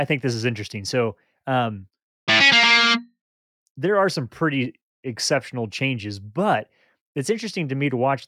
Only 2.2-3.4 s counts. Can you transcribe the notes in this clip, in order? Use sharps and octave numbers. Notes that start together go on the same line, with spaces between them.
A2
C#4
A#3
A#3